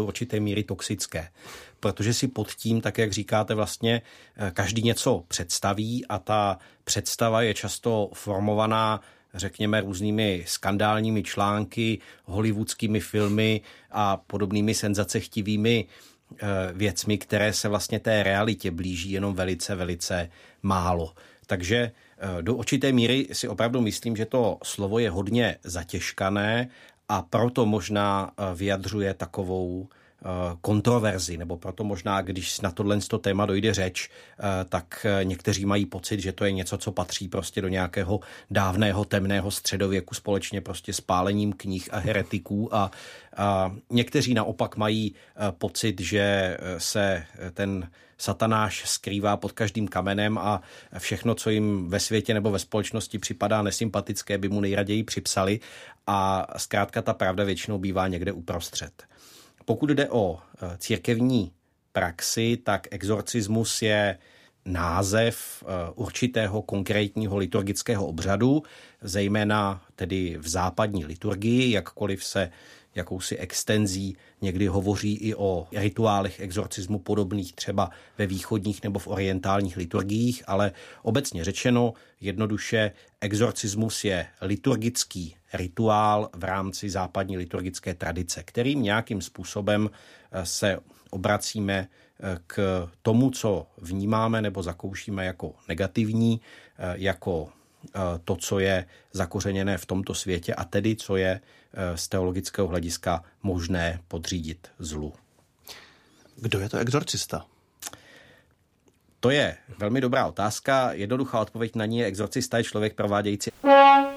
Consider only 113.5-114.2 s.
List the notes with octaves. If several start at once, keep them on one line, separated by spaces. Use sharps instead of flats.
C#4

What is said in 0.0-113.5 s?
určité míry toxické, protože si pod tím, tak jak říkáte, vlastně eh, každý něco představí a ta představa je často formovaná řekněme, různými skandálními články, hollywoodskými filmy a podobnými senzacechtivými eh, věcmi, které se vlastně té realitě blíží jenom velice, velice málo. Takže eh, do určité míry si opravdu myslím, že to slovo je hodně zatěžkané a proto možná eh, vyjadřuje takovou kontroverzi, nebo proto možná, když na tohle téma dojde řeč, eh, tak eh, někteří mají pocit, že to je něco, co patří prostě do nějakého dávného temného středověku společně prostě s pálením knih a heretiků a, a někteří naopak mají pocit, že se ten satanáš skrývá pod každým kamenem a všechno, co jim ve světě nebo ve společnosti připadá nesympatické, by mu nejraději připsali a zkrátka ta pravda většinou bývá někde uprostřed. Pokud jde o e, církevní praxi, tak exorcismus je název e, určitého konkrétního liturgického obřadu, zejména tedy v západní liturgii, jakkoliv se jakousi extenzí. Někdy hovoří i o rituálech exorcismu podobných třeba ve východních nebo v orientálních liturgiích, ale obecně řečeno jednoduše exorcismus je liturgický rituál v rámci západní liturgické tradice, kterým nějakým způsobem eh, se obracíme eh, k tomu, co vnímáme nebo zakoušíme jako negativní, eh, jako to, co je zakořeněné v tomto světě a tedy, co je z teologického hlediska možné podřídit zlu. Kdo je to exorcista? To je velmi dobrá otázka. Jednoduchá odpověď na ní je exorcista je člověk provádějící